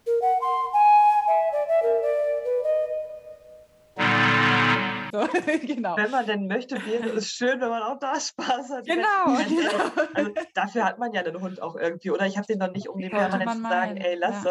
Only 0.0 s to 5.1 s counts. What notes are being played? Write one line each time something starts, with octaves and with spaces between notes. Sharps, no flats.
A#4
F#5
C6
G#5
E5
D5
E5
A#4
D5
B4
D#5
A#2 D3 F#3 G3 B3 D#4